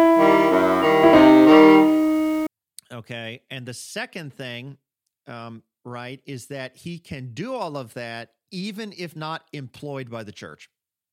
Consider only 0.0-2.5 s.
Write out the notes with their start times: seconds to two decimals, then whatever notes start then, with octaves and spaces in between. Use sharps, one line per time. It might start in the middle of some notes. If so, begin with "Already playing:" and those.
Already playing: E4
0.17 D#3 G3
0.49 F#2
0.81 D#3 G3
1.03 E4
1.13 C3 D#4
1.45 D#3 G3